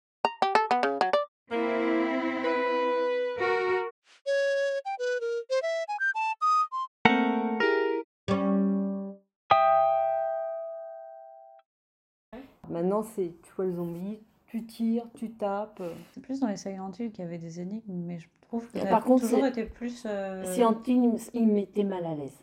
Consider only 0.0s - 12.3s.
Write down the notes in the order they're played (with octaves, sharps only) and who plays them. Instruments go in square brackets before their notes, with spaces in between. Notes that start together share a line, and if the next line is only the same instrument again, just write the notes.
[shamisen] A#5
G4
A4
B3
C#3
F#3
D5
[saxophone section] A#3 [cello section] C4 E4
[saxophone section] B4
[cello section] F#4 A#4
[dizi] C#5
G5
B4
A#4
C5
E5
G#5
G6
A5
D#6
C6
[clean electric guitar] A3 A#4 F#5 [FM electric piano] A#3 C4
[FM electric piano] E4 G4 G#4 [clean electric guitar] A#4
[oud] G3 C#4
[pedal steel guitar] E5 G5 D#6